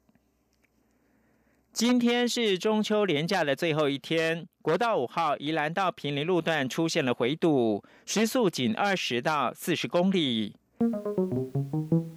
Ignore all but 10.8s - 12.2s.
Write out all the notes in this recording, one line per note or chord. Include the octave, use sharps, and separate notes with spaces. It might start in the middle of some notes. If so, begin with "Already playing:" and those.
A#3
G#3
G#3
F#3
B2
C3
C#3
D#3
E3